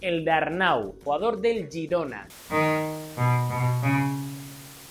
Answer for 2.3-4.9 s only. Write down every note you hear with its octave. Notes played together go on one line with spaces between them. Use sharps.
D#3
B2
B2
C#3